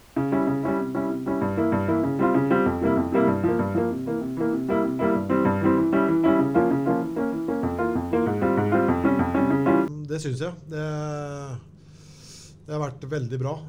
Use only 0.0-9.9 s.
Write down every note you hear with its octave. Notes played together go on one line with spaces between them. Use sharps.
C#3
G3 C#4 E4
C#3
G3 C#4 E4
C3
G3 C#4 E4
C3
G3 C#4 E4
G2
E3 A#3 E4
G2
E3 A#3 E4
C#3
G3 C4 F4
C#3
G3 C4 F4
F2
C3 G3 A#3 E4
F2
C3 G3 A#3 E4
G2
F3 A#3
G2
F3 A#3
C3
E3 A#3
C3
E3 A#3
C3
G3 A#3 E4
C3
G3 A#3 E4
G2
E3 G3 C4
G2
E3 G3 C4
E3
G3 C#4 E4
E3
G3 C#4 E4
C#3
F3 A#3 C#4 F4
C#3
F3 A#3 C#4 F4
E3
A#3 C#4
E3
A#3 C#4
F2
E3 A#3 F4
F2
E3 A#3 F4
G#2
G3 C4 F4
G#2
G3 C4 F4
F2
C3 G3 C#4
F2
C3 G3 C#4
C#3
E3 G3 C#4 F4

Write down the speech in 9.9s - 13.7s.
det syns jeg. Det, det har vært veldig bra.